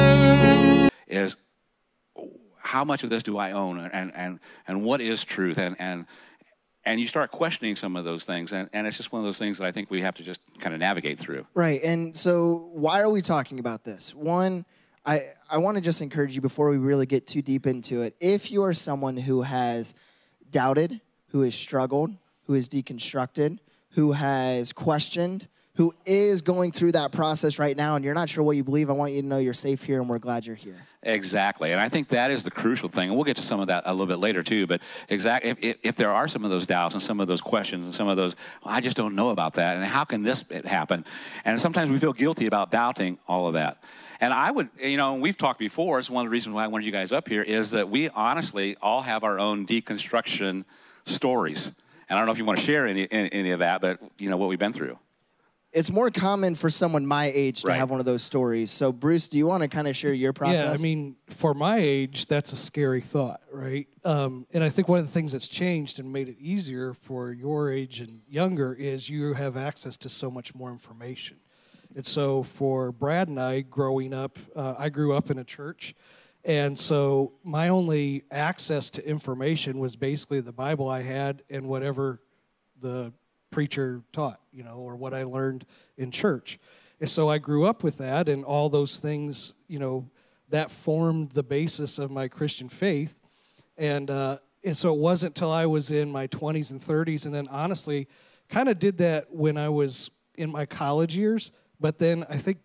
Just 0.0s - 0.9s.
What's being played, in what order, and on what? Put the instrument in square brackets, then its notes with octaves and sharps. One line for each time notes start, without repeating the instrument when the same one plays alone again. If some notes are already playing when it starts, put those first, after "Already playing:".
Already playing: [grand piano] C#2 C#3 F#3 [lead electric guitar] C#4
[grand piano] F3 A3 F4 G#4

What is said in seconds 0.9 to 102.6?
is how much of this do I own, and and and what is truth, and and and you start questioning some of those things, and, and it's just one of those things that I think we have to just kind of navigate through. Right. And so, why are we talking about this? One, I, I want to just encourage you before we really get too deep into it. If you are someone who has doubted, who has struggled, who has deconstructed, who has questioned, who is going through that process right now, and you're not sure what you believe, I want you to know you're safe here and we're glad you're here. Exactly, and I think that is the crucial thing, and we'll get to some of that a little bit later too. But exactly, if, if, there are some of those doubts and some of those questions and some of those, well, I just don't know about that, and how can this happen? And sometimes we feel guilty about doubting all of that. And I would, you know, we've talked before. It's one of the reasons why I wanted you guys up here is that we honestly all have our own deconstruction stories. And I don't know if you want to share any any, any of that, but you know what we've been through. It's more common for someone my age to Right. have one of those stories. So, Bruce, do you want to kind of share your process? Yeah, I mean, for my age, that's a scary thought, right? Um, and I think one of the things that's changed and made it easier for your age and younger is you have access to so much more information. And so for Brad and I growing up, uh, I grew up in a church. And so my only access to information was basically the Bible I had and whatever the preacher taught, you know, or what I learned in church. And so I grew up with that, and all those things, you know, that formed the basis of my Christian faith. And, uh, and so it wasn't till I was in my 20s and 30s, and then honestly, kind of did that when I was in my college years, but then I think